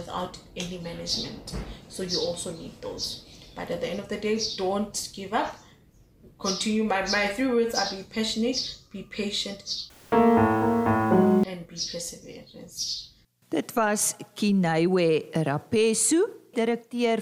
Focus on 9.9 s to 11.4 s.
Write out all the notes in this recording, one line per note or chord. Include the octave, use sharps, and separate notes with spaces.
A3 A#3
A2
A#3
A2
F#3 G#3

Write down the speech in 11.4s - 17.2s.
and be perseverance. Dit was Kinaiwe Rapesu, direkteur